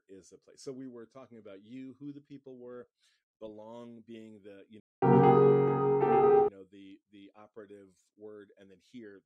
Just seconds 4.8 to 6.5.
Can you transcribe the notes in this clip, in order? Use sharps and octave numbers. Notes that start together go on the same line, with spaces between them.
C#3 F#3 A#3 G4
G4
G#4
G#4
G4 A4
G#4
G4